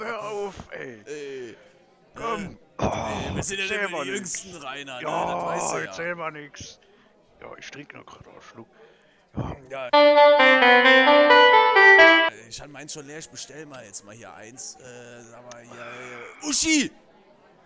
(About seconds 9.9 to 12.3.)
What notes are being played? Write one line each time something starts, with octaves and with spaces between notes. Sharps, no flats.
D4
D4
C4
B3
C4
D4
B4
A4
G4
E4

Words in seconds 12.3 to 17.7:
ich hatte meins schon leer, ich bestell mal jetzt mal hier eins. Äh, sag mal hier. Äh, Uschi!